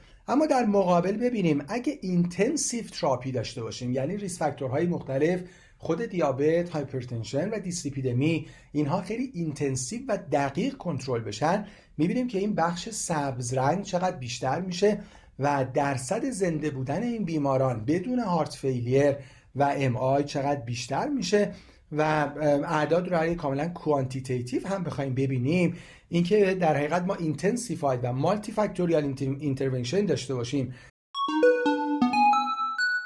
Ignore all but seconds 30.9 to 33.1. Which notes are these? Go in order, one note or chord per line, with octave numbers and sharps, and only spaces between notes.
C#6
D#4
B4
D4
B3
G#5
E6
F#6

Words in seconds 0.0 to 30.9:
اما در مقابل ببینیم اگه intensive therapy داشته باشیم یعنی risk factor های مختلف خود دیابت، hypertension و دیسلیپیدمی اینها خیلی intensive و دقیق کنترل بشن می‌بینیم که این بخش سبز رنگ چقدر بیشتر میشه و درصد زنده بودن این بیماران بدون heart failure و MI چقدر بیشتر میشه و اعداد رو اگه کاملا quantitative هم بخوایم ببینیم. اینکه در حقیقت ما intensified و multifactorial intervention داشته باشیم